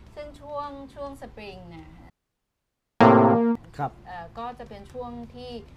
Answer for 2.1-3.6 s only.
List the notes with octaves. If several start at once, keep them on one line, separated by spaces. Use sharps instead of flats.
A2 C3 A#3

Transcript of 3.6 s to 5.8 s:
ครับเอ่อก็จะเป็นช่วงที่